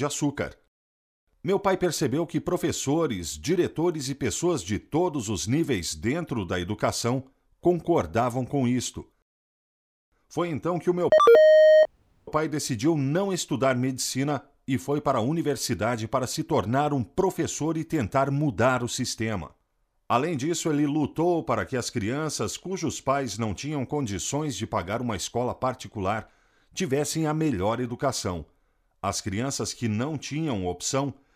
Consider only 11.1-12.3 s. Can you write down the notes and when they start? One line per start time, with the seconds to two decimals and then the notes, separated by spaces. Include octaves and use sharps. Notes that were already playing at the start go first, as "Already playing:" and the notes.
11.12 D#5
11.20 D6
11.27 A#4
11.35 D#5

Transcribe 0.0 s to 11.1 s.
açúcar. Meu pai percebeu que professores, diretores e pessoas de todos os níveis dentro da educação concordavam com isto. Foi então que o meu